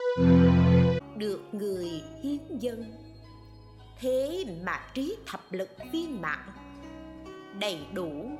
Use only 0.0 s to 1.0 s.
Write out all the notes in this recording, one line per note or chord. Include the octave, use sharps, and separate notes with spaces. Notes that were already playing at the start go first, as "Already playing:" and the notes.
Already playing: B4
F2 C3 F3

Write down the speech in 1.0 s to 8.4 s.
được người hiến dân. Thế mà trí thập lực viên mãn, đầy đủ